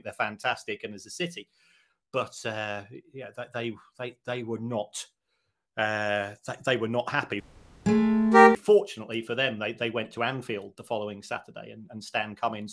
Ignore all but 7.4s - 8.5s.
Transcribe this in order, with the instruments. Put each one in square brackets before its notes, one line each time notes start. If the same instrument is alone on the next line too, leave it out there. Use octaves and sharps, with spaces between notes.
[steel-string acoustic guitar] G#3 A3
[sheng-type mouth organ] G4 A#4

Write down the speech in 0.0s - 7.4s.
they're fantastic and as a city but uh, yeah they they they were not uh, they were not happy.